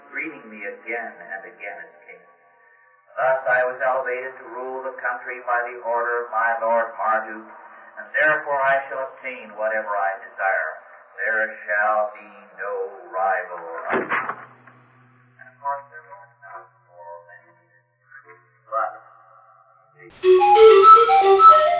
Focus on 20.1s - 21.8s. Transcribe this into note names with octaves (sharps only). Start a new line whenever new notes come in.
F#4
G#5
A4
G4
E6
A#4
G5
G4
E6
D#5
F5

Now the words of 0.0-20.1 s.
greeting me again and again as king. Thus I was elevated to rule the country by the order of my Lord Marduk, and therefore I shall obtain whatever I desire. There shall be no rival. And of course there the,